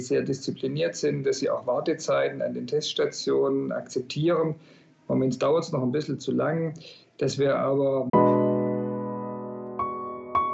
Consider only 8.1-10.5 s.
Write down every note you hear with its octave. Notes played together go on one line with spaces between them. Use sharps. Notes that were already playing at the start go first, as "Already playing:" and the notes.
B2 G#3 B3 D4 B5
C#6
C#6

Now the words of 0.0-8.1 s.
sehr diszipliniert sind, dass sie auch Wartezeiten an den Teststationen akzeptieren. Moment dauert es noch ein bisschen zu lang, dass wir aber